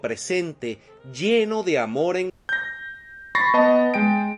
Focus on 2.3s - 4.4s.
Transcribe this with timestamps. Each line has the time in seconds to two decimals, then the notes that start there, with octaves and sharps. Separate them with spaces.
2.49 G6 A#6
3.35 B5 C#6 A6 A#6 C7
3.54 B3 D#5 A5
3.94 G#3 G5 D7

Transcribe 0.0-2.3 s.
presente lleno de amor en